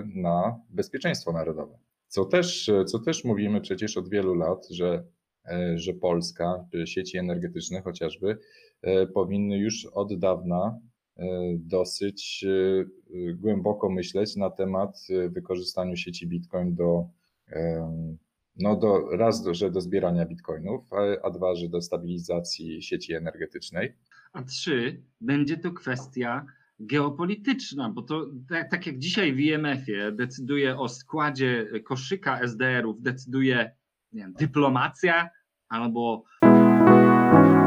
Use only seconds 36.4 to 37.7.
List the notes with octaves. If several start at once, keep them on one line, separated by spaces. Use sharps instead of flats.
B2 G#3 B3 E4
E4
B2 G#3 B3 F#4
G#2 E3 G#3 C#4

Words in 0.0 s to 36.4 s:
na bezpieczeństwo narodowe. Co też, co też mówimy przecież od wielu lat, że, e, że Polska, sieci energetyczne chociażby, e, powinny już od dawna e, dosyć głęboko myśleć na temat wykorzystania sieci Bitcoin do, no do raz, że do zbierania bitcoinów, a, a dwa, że do stabilizacji sieci energetycznej. A trzy, będzie to kwestia geopolityczna, bo to tak, tak jak dzisiaj w IMF-ie decyduje o składzie koszyka SDR-ów, decyduje nie wiem, dyplomacja albo